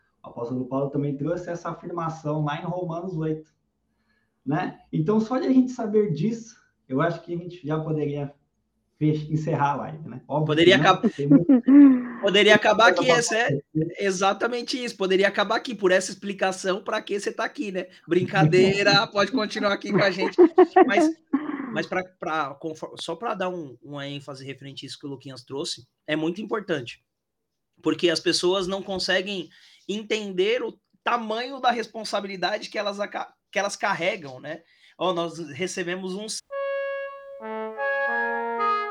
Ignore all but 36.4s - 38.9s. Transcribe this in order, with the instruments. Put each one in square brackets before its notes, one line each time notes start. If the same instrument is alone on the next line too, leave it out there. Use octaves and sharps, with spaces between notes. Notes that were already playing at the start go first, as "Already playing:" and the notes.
[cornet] C#5
A3
[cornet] C#5 [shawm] G#5
[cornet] A#3
[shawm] G#4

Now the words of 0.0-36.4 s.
O apóstolo Paulo também trouxe essa afirmação lá em Romanos 8. Né? Então, só de a gente saber disso, eu acho que a gente já poderia encerrar a live, né? Óbvio Poderia acabar- Poderia acabar aqui, essa é exatamente isso. Poderia acabar aqui por essa explicação para que você está aqui, né? Brincadeira, pode continuar aqui com a gente. Mas, mas pra, pra, só para dar um, uma ênfase referente a isso que o Luquinhas trouxe, é muito importante. Porque as pessoas não conseguem entender o tamanho da responsabilidade que elas, que elas carregam, né? Ó, nós recebemos um,